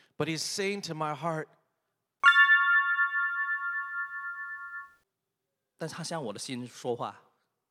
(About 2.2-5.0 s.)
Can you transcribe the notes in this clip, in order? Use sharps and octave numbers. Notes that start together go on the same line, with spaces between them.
C#6 F6 A6